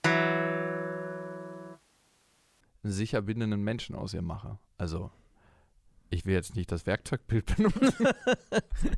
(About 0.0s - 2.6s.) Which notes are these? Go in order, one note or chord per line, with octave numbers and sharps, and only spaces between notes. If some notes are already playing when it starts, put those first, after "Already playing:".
E3 F#3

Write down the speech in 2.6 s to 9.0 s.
einen sicher bindenden Menschen aus ihr mache. Also ich will jetzt nicht das Werkzeugbild benutzen.